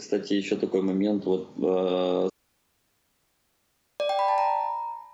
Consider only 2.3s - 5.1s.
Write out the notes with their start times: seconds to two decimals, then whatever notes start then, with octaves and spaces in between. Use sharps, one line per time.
4.00 D5
4.09 G5
4.19 B5
4.28 A5
4.38 A#5